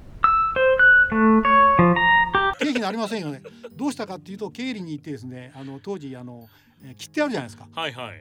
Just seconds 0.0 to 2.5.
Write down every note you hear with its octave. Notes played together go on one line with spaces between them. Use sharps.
E6
C5
F#6
A3
C#5
F3
A#5
G4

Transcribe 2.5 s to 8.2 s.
経費になりませんよね。どうしたかっていうと経理に行ってですねあの当時あのえー、切ってあるじゃないですか。はいはい。